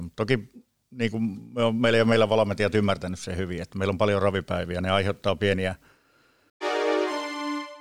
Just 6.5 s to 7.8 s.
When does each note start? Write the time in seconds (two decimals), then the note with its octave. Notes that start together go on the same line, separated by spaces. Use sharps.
6.60 D#4 F#4 G#4 A#4 D5
7.06 D4 C6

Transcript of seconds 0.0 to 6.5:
Mutta toki niin kuin me on, meillä ja meillä valmentajat ymmärtänyt se hyvin, että meillä on paljon ravipäiviä, ne aiheuttaa pieniä